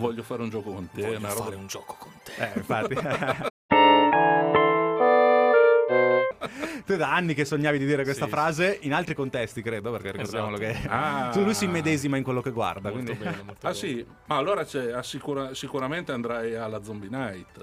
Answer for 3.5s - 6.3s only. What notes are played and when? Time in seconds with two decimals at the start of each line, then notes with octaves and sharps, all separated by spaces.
3.72 G#2 D4 A4 A#5
4.13 D3 E3 G#5
4.55 A4 C6
5.00 B3 D5
5.53 A#4
5.90 B2 C5